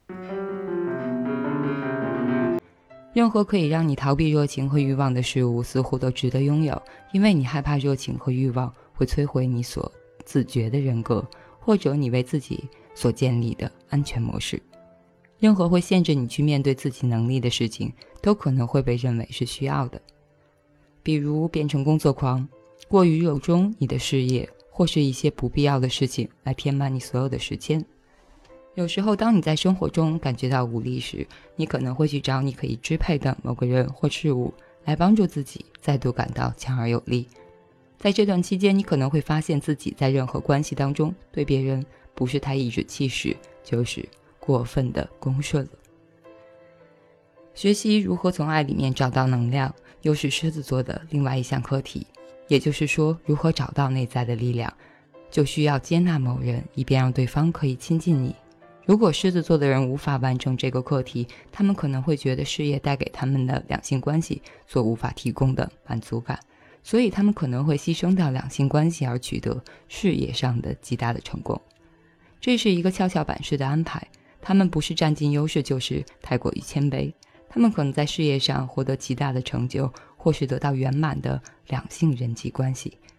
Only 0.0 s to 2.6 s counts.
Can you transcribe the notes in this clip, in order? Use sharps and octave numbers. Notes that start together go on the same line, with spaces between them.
F#3
G3
F#3
F3
C3
B2
C#3
D3
C#3
C3
A#2
B2
C3
F3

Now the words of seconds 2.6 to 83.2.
任何可以让你逃避热情和欲望的事物，似乎都值得拥有，因为你害怕热情和欲望会摧毁你所自觉的人格，或者你为自己所建立的安全模式。任何会限制你去面对自己能力的事情，都可能会被认为是需要的，比如变成工作狂，过于热衷你的事业。或是一些不必要的事情来填满你所有的时间。有时候，当你在生活中感觉到无力时，你可能会去找你可以支配的某个人或事物来帮助自己再度感到强而有力。在这段期间，你可能会发现自己在任何关系当中对别人不是太颐指气使，就是过分的恭顺了。学习如何从爱里面找到能量，又是狮子座的另外一项课题。也就是说，如何找到内在的力量，就需要接纳某人，以便让对方可以亲近你。如果狮子座的人无法完成这个课题，他们可能会觉得事业带给他们的两性关系所无法提供的满足感，所以他们可能会牺牲掉两性关系而取得事业上的极大的成功。这是一个跷跷板式的安排，他们不是占尽优势，就是太过于谦卑。他们可能在事业上获得极大的成就，或是得到圆满的两性人际关系，